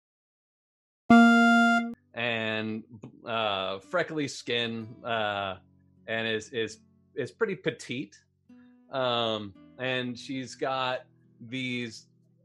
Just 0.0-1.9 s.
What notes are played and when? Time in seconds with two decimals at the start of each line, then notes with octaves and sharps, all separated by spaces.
1.10 A#3 F5